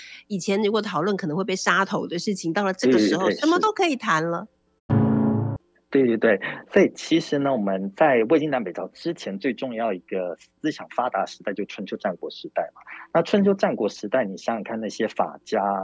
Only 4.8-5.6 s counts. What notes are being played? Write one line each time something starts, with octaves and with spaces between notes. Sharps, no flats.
A2 C#3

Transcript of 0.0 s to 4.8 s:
以前如果讨论可能会被杀头的事情，到了这个时候，什么都可以谈了。